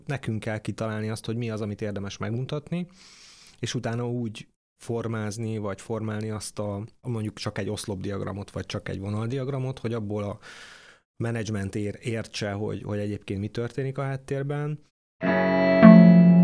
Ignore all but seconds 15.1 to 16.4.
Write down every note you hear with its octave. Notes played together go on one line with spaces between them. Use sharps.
F#2 C#3 E4
F3 A3